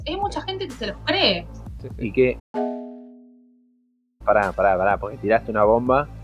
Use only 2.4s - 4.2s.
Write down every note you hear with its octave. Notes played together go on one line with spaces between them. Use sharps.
B3 G#4 D#5 E5 F#5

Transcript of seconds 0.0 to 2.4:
Hay mucha gente que se los cree. sí, sí. ¿Y qué?